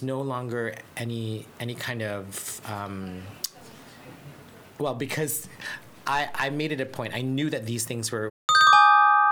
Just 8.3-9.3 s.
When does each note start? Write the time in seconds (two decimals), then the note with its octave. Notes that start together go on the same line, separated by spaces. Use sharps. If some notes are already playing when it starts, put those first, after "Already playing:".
8.49 D#6
8.55 G6
8.61 D#6
8.67 D6
8.73 G#5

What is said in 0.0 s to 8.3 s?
no longer any any kind of um, well because I, I made it a point. I knew that these things were,